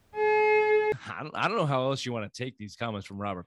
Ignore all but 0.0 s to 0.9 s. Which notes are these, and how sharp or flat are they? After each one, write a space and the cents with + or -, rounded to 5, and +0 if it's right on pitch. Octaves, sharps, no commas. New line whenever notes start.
G#4 +45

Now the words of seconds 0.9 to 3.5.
I don't, I don't know how else you want to take these comments from Robert